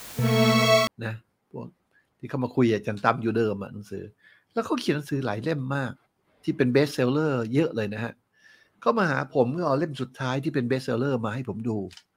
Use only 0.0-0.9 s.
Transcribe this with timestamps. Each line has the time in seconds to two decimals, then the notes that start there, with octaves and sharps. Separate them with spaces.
0.19 B2 A3 A#3 E5 C#6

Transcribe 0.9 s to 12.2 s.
นะพวกที่เขามาคุยกับจันตั้มอยู่เดิมอะหนังสือแล้วเขาเขียนหนังสือหลายเล่มมาก ที่เป็น best seller เยอะเลยนะฮะ เขามาหาผมก็เอาเล่มสุดท้ายที่เป็น best seller มาให้ผมดู